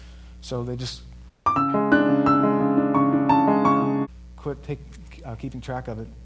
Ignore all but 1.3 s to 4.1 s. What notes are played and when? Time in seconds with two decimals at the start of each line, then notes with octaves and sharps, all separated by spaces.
1.46 D6
1.56 C#3 E6
1.74 G#3
1.92 D4 F#6
2.09 C#3
2.26 C#3 E6
2.43 G#3
2.60 C#3
2.77 D4
2.94 C#3 C#6
3.13 D4
3.29 C#3 A5
3.47 G#3
3.64 C#3 C#6
3.82 C#3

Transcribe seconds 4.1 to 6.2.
quit take, uh, keeping track of it.